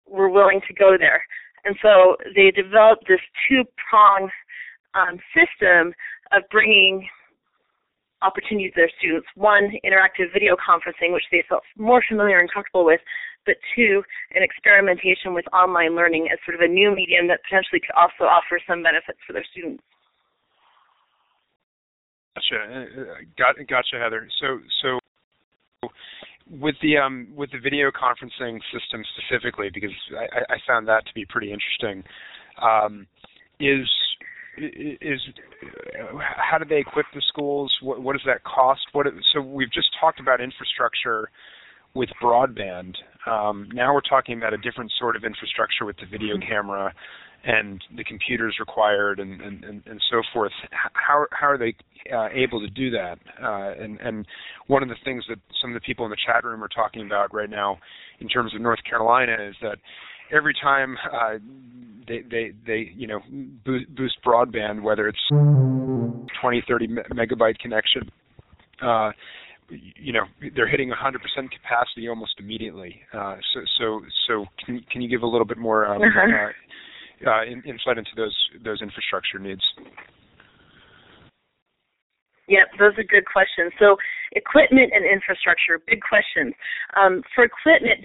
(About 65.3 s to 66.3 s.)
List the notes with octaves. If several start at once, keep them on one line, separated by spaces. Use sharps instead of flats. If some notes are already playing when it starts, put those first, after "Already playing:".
Already playing: D3
C3
C3
A#2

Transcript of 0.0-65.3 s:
were willing to go there. And so they developed this two-pronged um, system of bringing opportunities to their students. One, interactive video conferencing, which they felt more familiar and comfortable with, but two, an experimentation with online learning as sort of a new medium that potentially could also offer some benefits for their students. Gotcha, uh, uh, got, gotcha, Heather. So, so with the um, with the video conferencing system specifically, because I, I found that to be pretty interesting, um, is is how do they equip the schools? What, what does that cost? What so we've just talked about infrastructure with broadband. Um, now we're talking about a different sort of infrastructure with the video mm-hmm. camera and the computers required and, and, and, so forth. How, how are they uh, able to do that? Uh, and, and one of the things that some of the people in the chat room are talking about right now in terms of North Carolina is that every time uh, they, they, they you know, boost broadband, whether it's